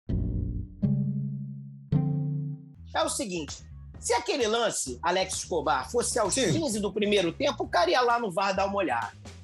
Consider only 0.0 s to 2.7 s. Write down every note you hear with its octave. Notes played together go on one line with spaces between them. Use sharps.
F1 A#1 F#2
C#3 G3 G#3
D3 F3 A3 C4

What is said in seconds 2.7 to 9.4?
É o seguinte, se aquele lance, Alex Escobar, fosse aos Sim. 15 do primeiro tempo, o cara ia lá no VAR dar uma olhada.